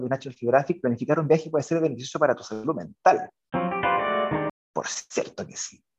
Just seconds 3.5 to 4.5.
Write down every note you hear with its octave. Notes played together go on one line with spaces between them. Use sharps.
F3 F#3 C4
G4
D4 F4 G4 B4 C5
G#3 A3 F#4 D5
D#3 G#3 D4 G4